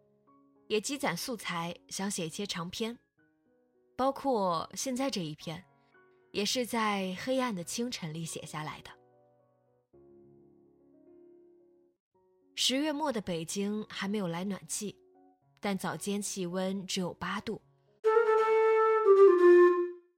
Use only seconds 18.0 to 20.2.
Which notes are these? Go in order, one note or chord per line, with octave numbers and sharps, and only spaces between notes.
A4
A#4
A4
A4
G4
G4
F4
F4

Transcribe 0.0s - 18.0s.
也积攒素材，想写一些长篇，包括现在这一篇，也是在黑暗的清晨里写下来的。十月末的北京还没有来暖气，但早间气温只有八度，